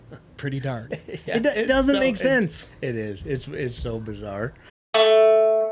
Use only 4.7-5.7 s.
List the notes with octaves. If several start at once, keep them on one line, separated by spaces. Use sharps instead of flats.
A3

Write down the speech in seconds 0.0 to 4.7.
Pretty dark. it, do- it doesn't so- make it- sense. It is. It's it's so bizarre.